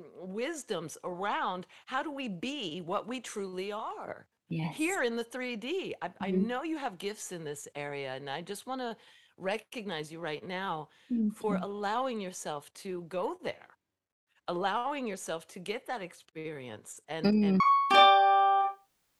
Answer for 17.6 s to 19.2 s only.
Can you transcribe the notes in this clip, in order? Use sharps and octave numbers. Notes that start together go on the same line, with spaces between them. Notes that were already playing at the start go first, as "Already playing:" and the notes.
Already playing: C#6
G4 D5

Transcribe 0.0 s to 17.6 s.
wisdoms around how do we be what we truly are Yes. here in the 3D. I, mm-hmm. know you have gifts in this area, and I just want to recognize you right now for allowing yourself to go there, allowing yourself to get that experience and, and mm-hmm.